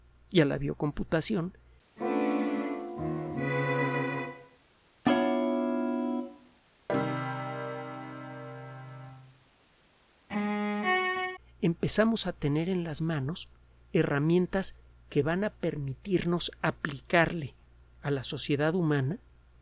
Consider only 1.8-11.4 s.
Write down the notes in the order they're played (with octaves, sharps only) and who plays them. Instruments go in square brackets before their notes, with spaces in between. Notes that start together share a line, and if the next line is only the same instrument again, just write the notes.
[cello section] A3 C#4 D4 [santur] B3 F4 C5
[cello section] D#2 [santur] F4
[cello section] C#3 C4 B4
[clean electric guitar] B3 D4 E4 F4 C#5 F#5
[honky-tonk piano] C3 D#3 G3
[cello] G#3
F#4